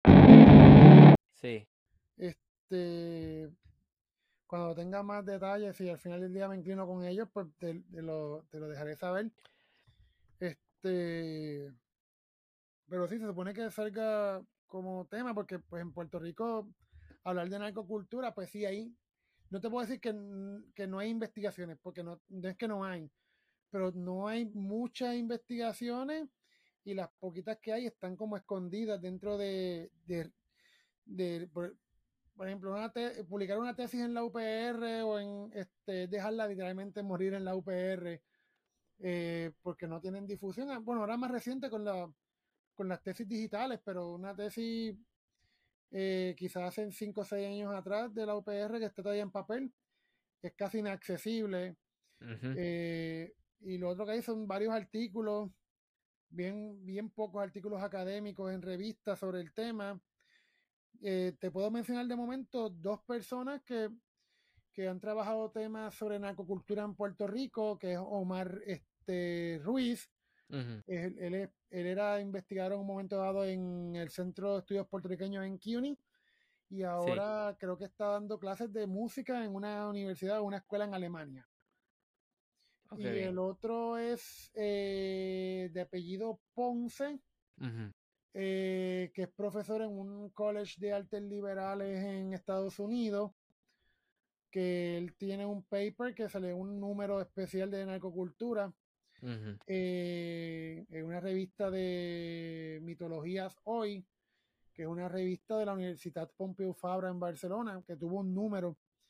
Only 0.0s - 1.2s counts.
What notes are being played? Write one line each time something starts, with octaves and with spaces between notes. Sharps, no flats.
G1 F#2
D#3 A3 C4
G1 D2 G#2 C3
D3 E3 F#3 A3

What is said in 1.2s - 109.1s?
Sí, este cuando tenga más detalles y al final del día me inclino con ellos pues te, te lo, te lo dejaré saber. Este pero sí se supone que salga como tema porque pues en Puerto Rico hablar de narcocultura pues sí hay no te puedo decir que, que no hay investigaciones porque no, no es que no hay pero no hay muchas investigaciones y las poquitas que hay están como escondidas dentro de, de, por ejemplo, una te- publicar una tesis en la UPR o en este, dejarla literalmente morir en la UPR eh, porque no tienen difusión. Ah, Bueno, ahora más reciente con, la, con las tesis digitales, pero una tesis eh, quizás hace 5 o 6 años atrás de la UPR que esté todavía en papel es casi inaccesible. Eh, y lo otro que hay son varios artículos, bien, bien pocos artículos académicos en revistas sobre el tema. Eh, te puedo mencionar de momento dos personas que, que han trabajado temas sobre narcocultura en Puerto Rico, que es Omar este, Ruiz. Él, él es- él era investigador en un momento dado en el Centro de Estudios Puertorriqueños en CUNY y ahora creo que está dando clases de música en una universidad o una escuela en Alemania. Y el otro es eh, de apellido Ponce, eh, que es profesor en un college de artes liberales en Estados Unidos, que él tiene un paper que sale un número especial de narcocultura Eh, en una revista de mitologías hoy, que es una revista de la Universidad Pompeu Fabra en Barcelona, que tuvo un número